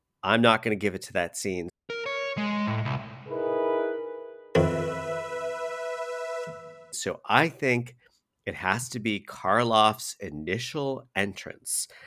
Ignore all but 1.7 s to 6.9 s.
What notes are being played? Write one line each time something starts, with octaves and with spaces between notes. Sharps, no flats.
A#4
C#5
G#3
A2
C2
D#4 E4 G#4 A#4 B4
F2 D#3 B4 E5